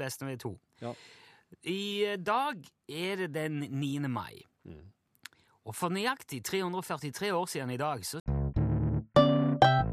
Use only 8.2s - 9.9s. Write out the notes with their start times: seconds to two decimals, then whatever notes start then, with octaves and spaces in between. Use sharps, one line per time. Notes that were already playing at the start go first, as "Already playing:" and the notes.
8.28 C#2
8.56 D2 A2 D#3
9.16 D3 B3 C#4 D5
9.62 C3 E5 G5
9.79 A1